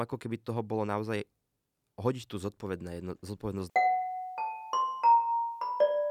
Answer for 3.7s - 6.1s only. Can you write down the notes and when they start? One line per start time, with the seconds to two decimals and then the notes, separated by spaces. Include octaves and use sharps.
3.76 F#5
4.38 A5
4.73 C6
5.03 A#5
5.61 B5
5.80 D5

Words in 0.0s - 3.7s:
ako keby toho bolo naozaj hodiť tú zodpovednosť